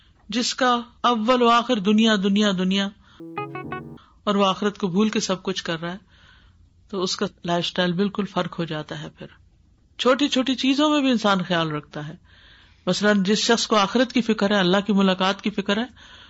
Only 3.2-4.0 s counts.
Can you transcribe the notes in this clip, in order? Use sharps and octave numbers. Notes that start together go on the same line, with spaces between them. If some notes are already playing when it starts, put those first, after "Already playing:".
Already playing: E3
C#3 G#4
F#4
D#2
F#4